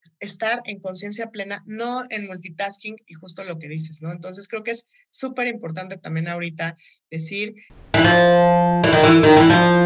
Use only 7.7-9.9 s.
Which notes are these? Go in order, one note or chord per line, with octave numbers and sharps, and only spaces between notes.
E3
F3
E3
D#3
E3
D#3
E3
F3